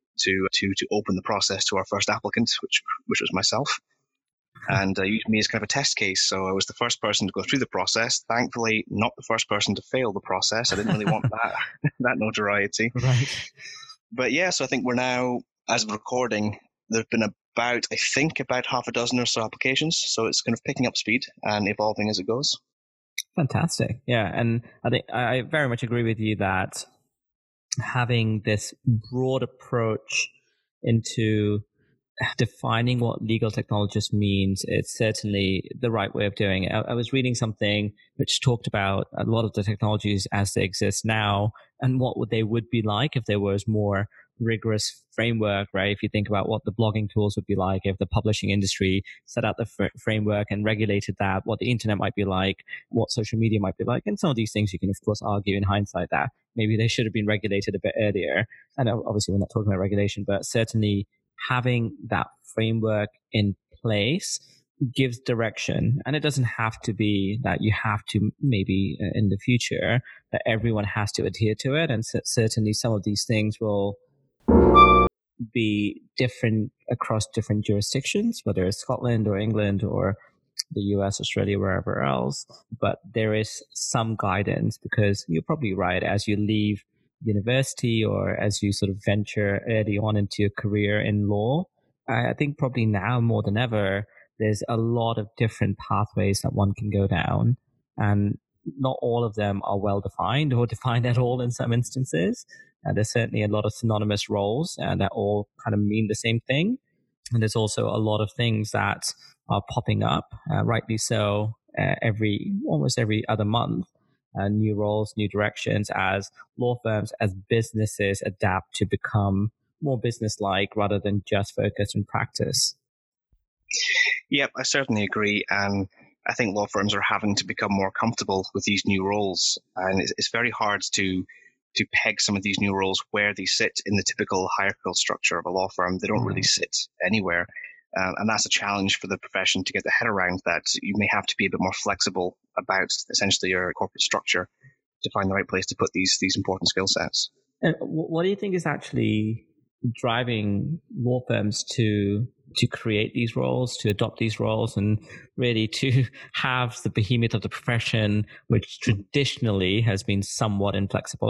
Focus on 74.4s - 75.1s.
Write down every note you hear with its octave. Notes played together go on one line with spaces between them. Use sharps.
B1 B2 A#3 F4
D6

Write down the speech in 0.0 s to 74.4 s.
to to to open the process to our first applicant, which which was myself." And uh, used me as kind of a test case. So I was the first person to go through the process. Thankfully, not the first person to fail the process. I didn't really want that that notoriety. Right. But yeah, so I think we're now, as of recording, there's been about, I think, about half a dozen or so applications. So it's kind of picking up speed and evolving as it goes. Fantastic. Yeah. And I think I very much agree with you that having this broad approach into defining what legal technologist means it's certainly the right way of doing it. I, I, was reading something which talked about a lot of the technologies as they exist now and what would they would be like if there was more rigorous framework, right? If you think about what the blogging tools would be like, if the publishing industry set out the fr- framework and regulated that, what the internet might be like, what social media might be like, and some of these things you can of course argue in hindsight that maybe they should have been regulated a bit earlier. And obviously we're not talking about regulation, but certainly having that framework in place gives direction and it doesn't have to be that you have to maybe uh, in the future that everyone has to adhere to it and certainly some of these things will